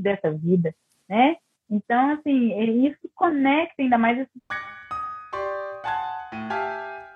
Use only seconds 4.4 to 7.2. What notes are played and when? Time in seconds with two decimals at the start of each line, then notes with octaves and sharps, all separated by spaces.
4.50 D6 F#6 G#6 A#6 C#7
4.91 D#6
5.33 G4 D5 C6 C#6
5.84 F#5 G#5 A5 C6 F#6 G#6
6.32 A2 D#7
6.50 G4 E5 F5 G#5 A5 F6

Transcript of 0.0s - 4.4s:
dessa vida, né? Então, assim, é isso conecta ainda mais, isso